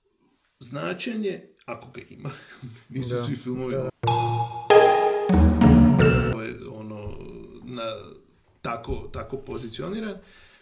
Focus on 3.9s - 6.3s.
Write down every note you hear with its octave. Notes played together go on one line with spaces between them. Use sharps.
A#2 G#5
G#4 A#4 D#5 G5 G#5
D#2 F#3
D2 C#3 E3 F#3 A#3
B1 B2 A4 F6 E7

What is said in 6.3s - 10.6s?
ovaj, ono, na, tako, tako pozicioniran, e,